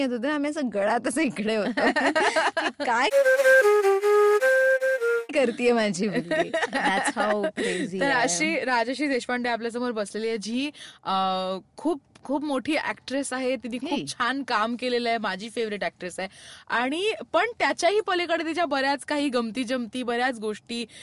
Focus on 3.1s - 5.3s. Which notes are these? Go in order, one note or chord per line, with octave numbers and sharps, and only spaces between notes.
C#5
C5
C#5
C5
G#4
G4
G#4
C5
C5
A#4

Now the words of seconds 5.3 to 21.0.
करते माझी तर. अशी राजश्री देशपांडे आपल्यासमोर बसलेली आहे जी खूप खूप मोठी ऍक्ट्रेस आहे. तिने. खूप छान काम केलेलं आहे. माझी फेवरेट ऍक्ट्रेस आहे. आणि पण त्याच्याही पलीकडे तिच्या बऱ्याच काही गमती जमती बऱ्याच गोष्टी.